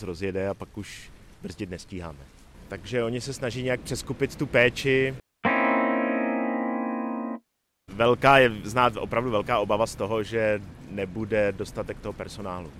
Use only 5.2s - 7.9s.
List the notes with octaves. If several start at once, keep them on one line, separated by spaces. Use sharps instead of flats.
A#3 C4 C#4 D#4 E4